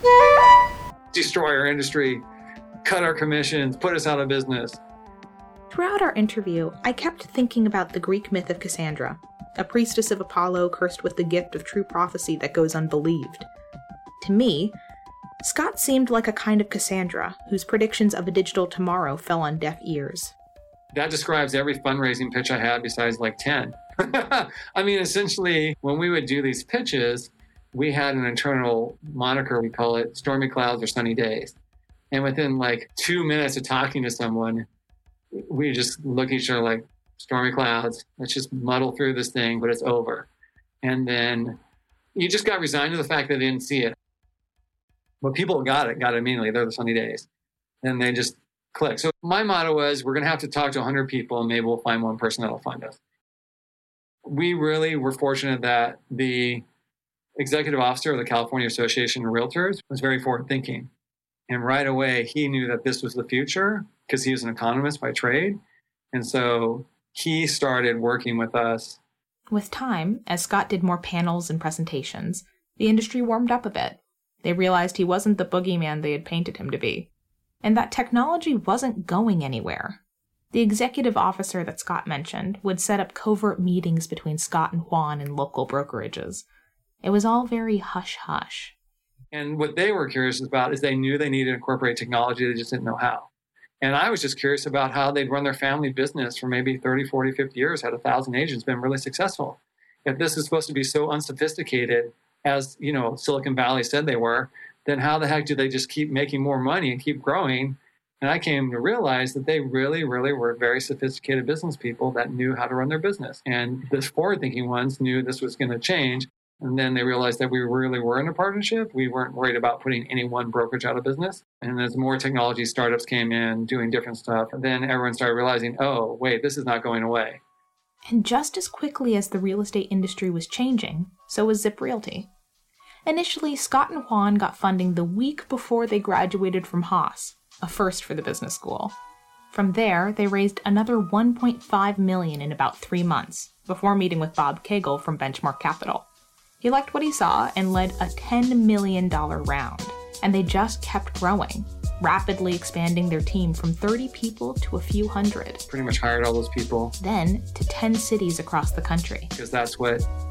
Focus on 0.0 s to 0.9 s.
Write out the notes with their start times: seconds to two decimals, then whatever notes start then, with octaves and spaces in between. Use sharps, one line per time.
0.03 B4
0.20 D5
0.38 B5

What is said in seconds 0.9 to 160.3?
destroy our industry, cut our commissions, put us out of business. Throughout our interview, I kept thinking about the Greek myth of Cassandra, a priestess of Apollo cursed with the gift of true prophecy that goes unbelieved. To me, Scott seemed like a kind of Cassandra whose predictions of a digital tomorrow fell on deaf ears. That describes every fundraising pitch I had besides like 10. I mean, essentially, when we would do these pitches, we had an internal moniker. We call it stormy clouds or sunny days. And within like two minutes of talking to someone, we just look at each other like stormy clouds. Let's just muddle through this thing, but it's over. And then you just got resigned to the fact that they didn't see it. But people got it, got it immediately. They're the sunny days. And they just click. So my motto was we're going to have to talk to 100 people and maybe we'll find one person that'll find us. We really were fortunate that the executive officer of the California Association of Realtors was very forward thinking. And right away, he knew that this was the future because he was an economist by trade. And so he started working with us. With time, as Scott did more panels and presentations, the industry warmed up a bit. They realized he wasn't the boogeyman they had painted him to be, and that technology wasn't going anywhere. The executive officer that Scott mentioned would set up covert meetings between Scott and Juan in local brokerages. It was all very hush hush. And what they were curious about is they knew they needed to incorporate technology, they just didn't know how. And I was just curious about how they'd run their family business for maybe 30, 40, 50 years, had a thousand agents, been really successful. If this is supposed to be so unsophisticated as, you know, Silicon Valley said they were, then how the heck do they just keep making more money and keep growing? And I came to realize that they really, really were very sophisticated business people that knew how to run their business. And the forward thinking ones knew this was going to change. And then they realized that we really were in a partnership. We weren't worried about putting any one brokerage out of business. And as more technology startups came in doing different stuff, then everyone started realizing, oh, wait, this is not going away. And just as quickly as the real estate industry was changing, so was Zip Realty. Initially, Scott and Juan got funding the week before they graduated from Haas, a first for the business school. From there, they raised another 1.5 million in about 3 months before meeting with Bob Kagle from Benchmark Capital. He liked what he saw and led a $10 million round, and they just kept growing, rapidly expanding their team from 30 people to a few hundred. Pretty much hired all those people. Then to 10 cities across the country. Because that's what